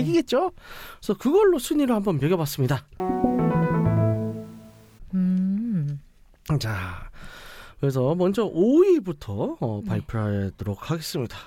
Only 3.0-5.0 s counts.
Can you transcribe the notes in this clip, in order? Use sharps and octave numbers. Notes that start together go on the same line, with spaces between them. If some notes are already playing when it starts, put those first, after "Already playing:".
Already playing: F#3 F#4
B3
B3
E3 A3 A4
B3 B4
E3
B3 B4
E3 A3 A4
A2 E4
A3 E4